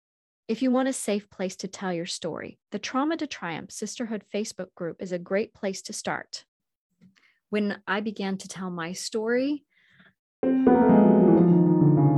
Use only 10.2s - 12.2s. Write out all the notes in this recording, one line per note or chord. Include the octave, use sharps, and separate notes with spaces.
C4
B3
A#3
A3
G#3
F#3
F#3
E3
F3
D#3
D#3
D3
C#3